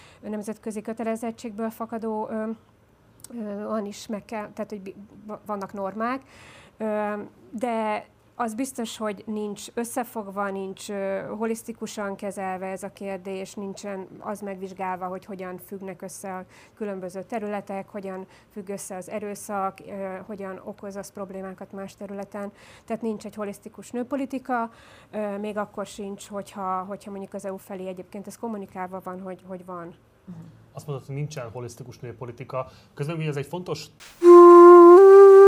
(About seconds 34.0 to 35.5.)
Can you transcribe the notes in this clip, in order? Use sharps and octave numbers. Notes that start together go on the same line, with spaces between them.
F4
G4